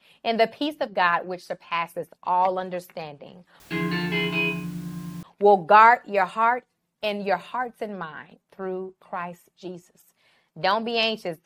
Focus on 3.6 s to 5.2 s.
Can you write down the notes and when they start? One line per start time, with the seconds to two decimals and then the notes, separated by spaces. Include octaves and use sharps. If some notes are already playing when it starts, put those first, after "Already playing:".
3.71 E2 D3 F3 E4 G#4
3.91 F4 A4
4.12 E4 G#4
4.33 E4 G#4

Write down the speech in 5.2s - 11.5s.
will guard your heart and your hearts and mind through Christ Jesus. Don't be anxious.